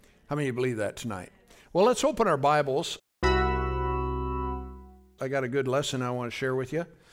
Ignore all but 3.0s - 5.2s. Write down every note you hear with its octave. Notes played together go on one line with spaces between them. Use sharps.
C2 F#4 B5 E6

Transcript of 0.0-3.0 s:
How many believe that tonight? Well, let's open our Bibles.